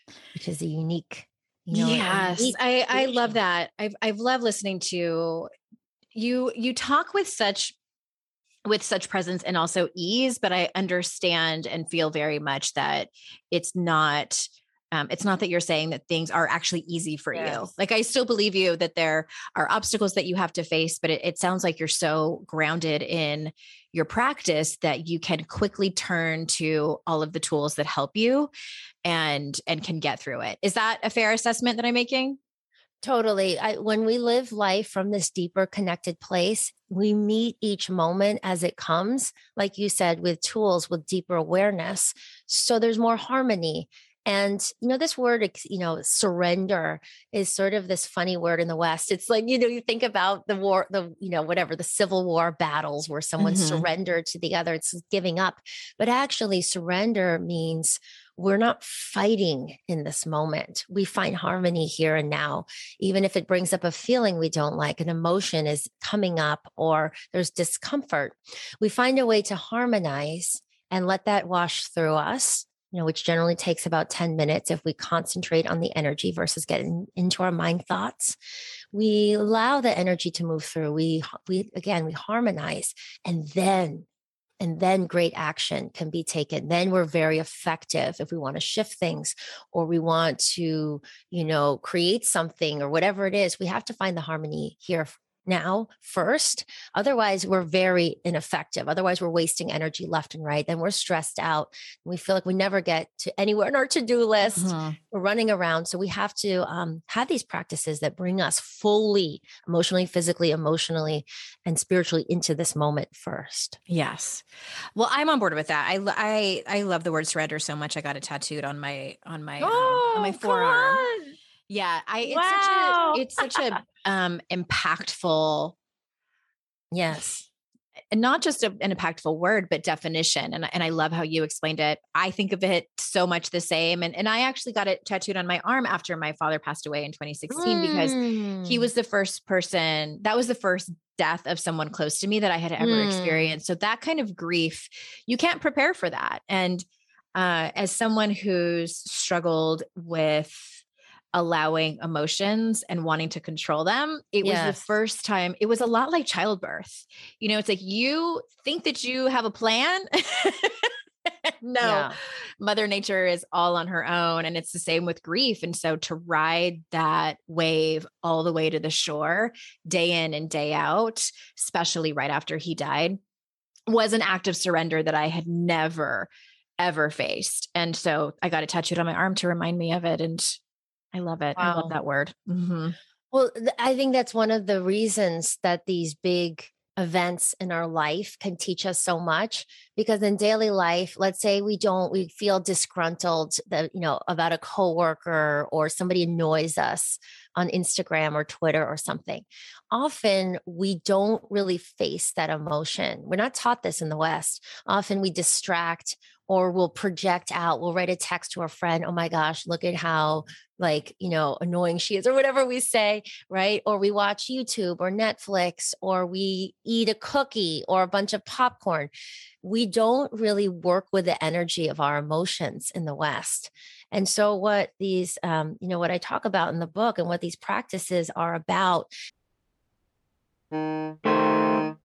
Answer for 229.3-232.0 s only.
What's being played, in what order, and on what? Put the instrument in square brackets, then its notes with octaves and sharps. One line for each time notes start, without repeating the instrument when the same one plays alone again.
[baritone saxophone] D#3
[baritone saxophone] D#3 [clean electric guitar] A3 G4 C5